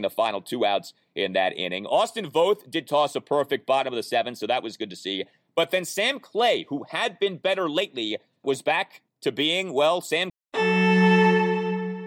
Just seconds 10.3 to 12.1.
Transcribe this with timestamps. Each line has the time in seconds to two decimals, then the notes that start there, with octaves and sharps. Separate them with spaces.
10.55 F#3 A4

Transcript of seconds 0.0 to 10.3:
the final two outs in that inning. Austin Voth did toss a perfect bottom of the seventh, so that was good to see. But then Sam Clay, who had been better lately, was back to being, well, Sam